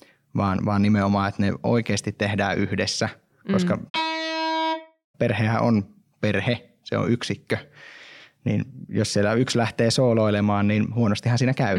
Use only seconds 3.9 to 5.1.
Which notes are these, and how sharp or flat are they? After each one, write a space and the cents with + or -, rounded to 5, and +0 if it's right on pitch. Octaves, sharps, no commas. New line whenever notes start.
E4 -45